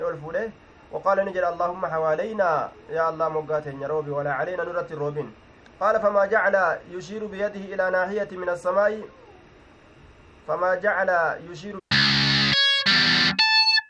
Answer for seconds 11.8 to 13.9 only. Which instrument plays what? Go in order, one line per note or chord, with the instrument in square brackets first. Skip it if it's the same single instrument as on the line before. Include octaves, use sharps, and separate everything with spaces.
[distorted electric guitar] C#2
C#5
E2 G3
A5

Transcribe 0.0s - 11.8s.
ألفوله وقال نجد اللهم حوالينا يا الله مقاتين يا روبي ولا علينا نرة الروبين. قال فما جعل يشير بيده إلى ناحية من السماء؟ فما جعل يشير